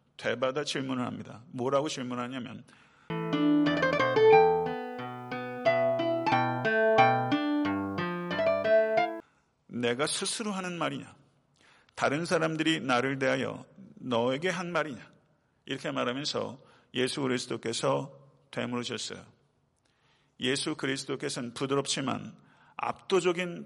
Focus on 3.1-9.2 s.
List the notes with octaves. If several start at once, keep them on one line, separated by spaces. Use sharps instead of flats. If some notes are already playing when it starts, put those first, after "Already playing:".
Already playing: E3 A3
D4
E2 D5
D5
C5
D5
B2 C5
A4
E2 G5
B3
B2
B3
B2 E5
E4
A5
B2 G5
A3
B2 G5
D4
G2
F3
G2 D5
E5
D5
A3 E5
E4 F5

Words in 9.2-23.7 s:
내가 스스로 하는 말이냐 다른 사람들이 나를 대하여 너에게 한 말이냐 이렇게 말하면서 예수 그리스도께서 되물으셨어요. 예수 그리스도께서는 부드럽지만 압도적인